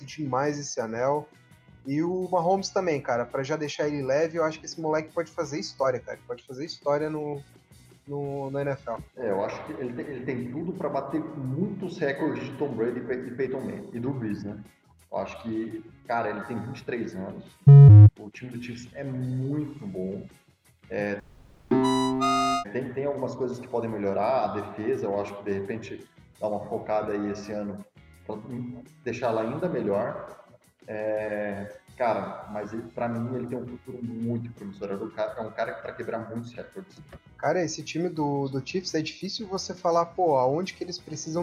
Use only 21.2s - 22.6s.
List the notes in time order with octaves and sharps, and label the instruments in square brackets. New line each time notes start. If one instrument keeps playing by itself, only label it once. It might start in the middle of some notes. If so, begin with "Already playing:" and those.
[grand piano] C3
[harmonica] B5
F5 D#6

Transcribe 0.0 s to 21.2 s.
demais esse anel. E o Mahomes também, cara, para já deixar ele leve, eu acho que esse moleque pode fazer história, cara. Pode fazer história no, no, no NFL. É, eu acho que ele tem, ele tem tudo para bater muitos recordes de Tom Brady e Peyton Manning e do Brees, né? Eu acho que, cara, ele tem 23 anos. O time do Chiefs é muito bom. É,